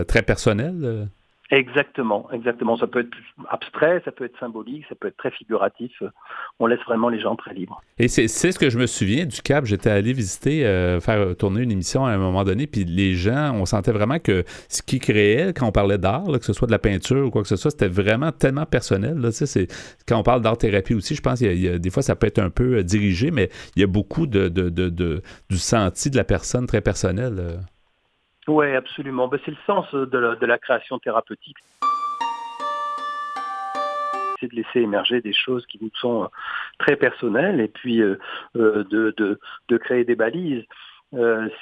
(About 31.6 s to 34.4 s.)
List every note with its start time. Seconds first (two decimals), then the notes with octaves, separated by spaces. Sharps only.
31.82 D6
32.21 A#5
32.60 D5
32.98 D5
33.36 G5
33.75 D5
34.13 G4